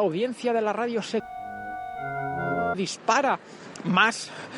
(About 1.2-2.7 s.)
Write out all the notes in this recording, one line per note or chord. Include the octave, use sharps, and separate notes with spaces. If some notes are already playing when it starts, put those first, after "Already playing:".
Already playing: A#3 F#5
G#2
A#3
C#3 F5
F#5
F2
F5
A#3 F5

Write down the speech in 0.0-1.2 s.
audiencia de la radio se